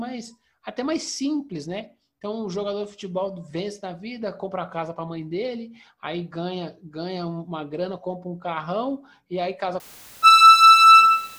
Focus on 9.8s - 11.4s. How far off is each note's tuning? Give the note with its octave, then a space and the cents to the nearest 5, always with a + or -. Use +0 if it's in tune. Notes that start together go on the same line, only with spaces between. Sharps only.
E6 +5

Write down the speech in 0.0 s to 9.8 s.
mais até mais simples, né? Então, o jogador de futebol vence na vida, compra a casa para a mãe dele, aí ganha, ganha uma grana, compra um carrão, e aí casa